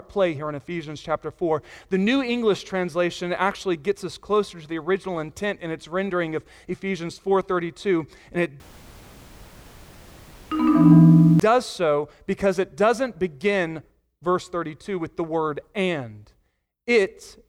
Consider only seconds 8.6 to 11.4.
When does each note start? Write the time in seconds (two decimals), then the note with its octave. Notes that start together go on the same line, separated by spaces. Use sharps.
10.51 D#4
10.59 B3
10.67 D4
10.75 E3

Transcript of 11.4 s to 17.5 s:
does so because it doesn't begin verse 32 with the word and. It